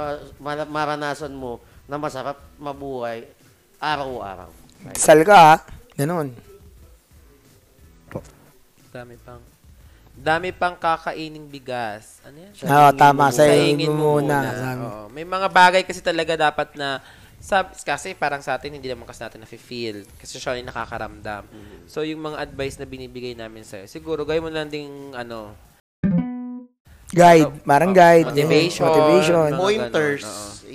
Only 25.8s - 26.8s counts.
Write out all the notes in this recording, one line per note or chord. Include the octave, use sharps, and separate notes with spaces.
G3
F3
B3